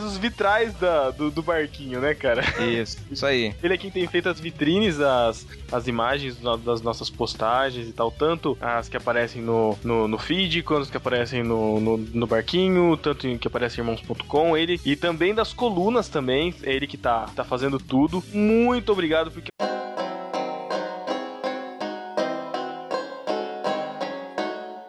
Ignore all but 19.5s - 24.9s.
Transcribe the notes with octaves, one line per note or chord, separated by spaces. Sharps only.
G#3 C4 F#4 C5
F#3 C4 E4
D#3 F#3 C4
F#3 A3 D#4 F#4 C5
C4 E4 G#4 C#5
C4 F#4 C#5
G#3 D#4 F#4
E3 C4 E4 C5 D#5
E3 C4 F#4
C#4 F#4 C5
G#3 C#4 F#4 A4
D#3 G#3 C4 F#4 C#5
F#3 C#4 G#4 C#5
A3 D#4 F#4 C#5